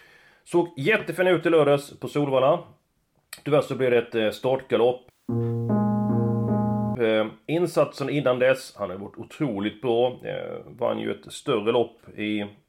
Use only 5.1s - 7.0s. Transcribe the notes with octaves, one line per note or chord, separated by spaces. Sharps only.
A#2
G#3
A#2
G#3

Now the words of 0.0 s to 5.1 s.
Såg jättefin ut i lördags på Solvalla. Tyvärr så blev det ett eh, startgalopp.